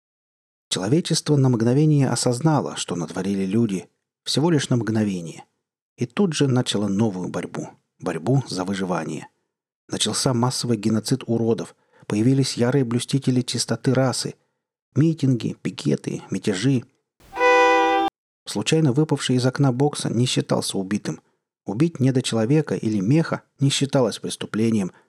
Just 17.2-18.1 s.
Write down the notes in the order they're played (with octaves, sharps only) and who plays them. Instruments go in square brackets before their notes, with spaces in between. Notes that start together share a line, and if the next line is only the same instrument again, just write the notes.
[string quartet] E4 G4 [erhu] B4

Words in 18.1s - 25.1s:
Случайно выпавший из окна бокса не считался убитым. Убить недочеловека или меха не считалось преступлением.